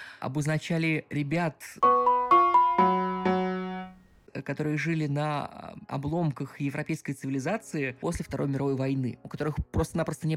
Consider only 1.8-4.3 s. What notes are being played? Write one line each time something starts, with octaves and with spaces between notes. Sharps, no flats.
B3 C#6
B5
F4 C#6
B5
F#3 B5
F#3